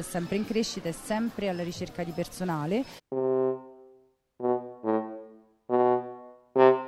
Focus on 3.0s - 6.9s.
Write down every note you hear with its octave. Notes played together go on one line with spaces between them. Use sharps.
C3
B2
A2
B2
C3